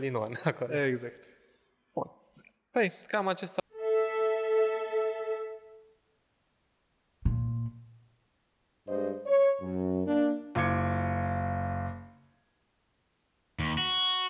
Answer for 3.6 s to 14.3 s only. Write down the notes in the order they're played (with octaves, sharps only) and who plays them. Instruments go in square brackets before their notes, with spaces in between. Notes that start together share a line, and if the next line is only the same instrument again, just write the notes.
[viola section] A4 E5
[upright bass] A#2
[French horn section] G2 G#3 C5 D#5
C#5
F#2
A#3 D4
[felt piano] F#1 F4 D6 G#6 C#7
[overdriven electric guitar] D#2
F#4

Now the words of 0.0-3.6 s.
in one acolo. Exact. Bun. Păi, cam acesta